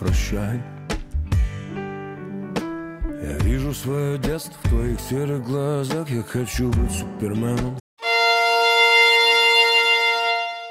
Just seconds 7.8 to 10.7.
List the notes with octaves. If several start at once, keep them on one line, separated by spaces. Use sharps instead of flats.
A#4 F5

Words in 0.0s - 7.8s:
прощай. Я вижу свое детство в твоих серых глазах. Я хочу быть суперменом